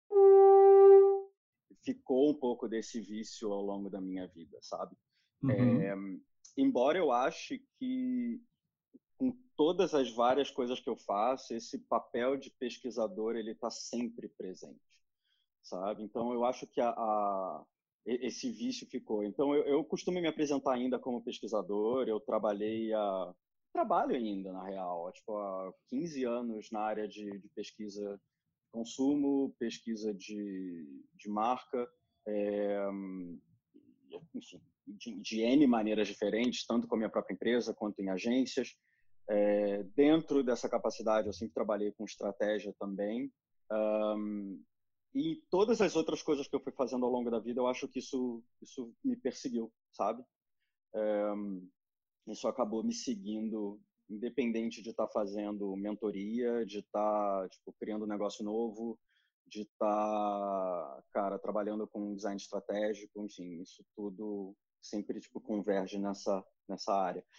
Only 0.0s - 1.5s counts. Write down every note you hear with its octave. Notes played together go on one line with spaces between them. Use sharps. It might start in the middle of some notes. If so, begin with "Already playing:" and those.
G4